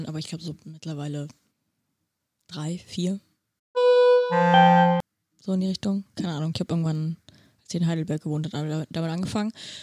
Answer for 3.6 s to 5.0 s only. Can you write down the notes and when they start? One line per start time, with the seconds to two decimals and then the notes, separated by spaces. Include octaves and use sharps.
3.76 B4
4.32 F3
4.54 G5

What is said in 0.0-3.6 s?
aber ich glaube so mittlerweile drei, vier,